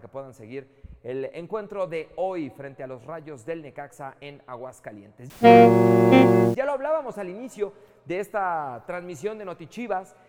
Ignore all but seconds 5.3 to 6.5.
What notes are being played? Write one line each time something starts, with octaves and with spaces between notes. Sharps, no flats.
A#2 F#3 A#3
C4